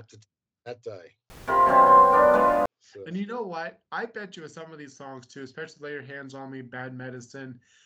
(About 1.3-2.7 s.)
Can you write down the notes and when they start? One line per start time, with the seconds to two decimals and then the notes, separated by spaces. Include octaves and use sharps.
1.48 C3 F4 A#4 B5
1.66 B2 F#3 C4 C#4
1.87 C6
2.12 B3 D4 A#4
2.33 G#3 F4 B4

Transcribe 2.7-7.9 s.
So And you know what? I bet you with some of these songs too, especially Lay Your Hands on Me, Bad Medicine,